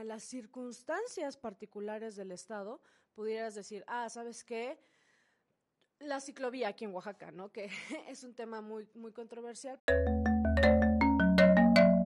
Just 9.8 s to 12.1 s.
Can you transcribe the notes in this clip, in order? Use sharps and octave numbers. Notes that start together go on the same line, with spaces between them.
D#2 B4 C#5
A3
A3
D#2
C#5
A3 C5 D5
A3
C#4
F#3
F#3 C#5 D#5
A#3
F#3 D5 E5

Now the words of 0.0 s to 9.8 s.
a las circunstancias particulares del estado pudieras decir, ah, ¿sabes qué? La ciclovía aquí en Oaxaca, ¿no? Que es un tema muy, muy controversial,